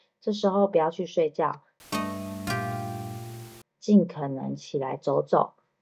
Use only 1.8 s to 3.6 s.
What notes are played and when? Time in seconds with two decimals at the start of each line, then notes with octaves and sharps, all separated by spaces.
1.92 G2 A3 D#5
2.47 A#2 F4 G4